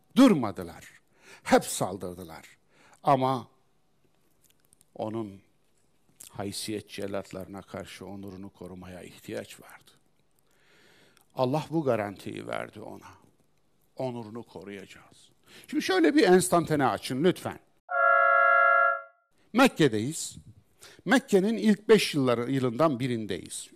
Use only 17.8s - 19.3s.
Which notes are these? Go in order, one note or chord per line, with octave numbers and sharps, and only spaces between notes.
C#5 E5 F5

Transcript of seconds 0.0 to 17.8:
durmadılar. Hep saldırdılar. Ama onun haysiyet celatlarına karşı onurunu korumaya ihtiyaç vardı. Allah bu garantiyi verdi ona. Onurunu koruyacağız. Şimdi şöyle bir enstantane açın lütfen.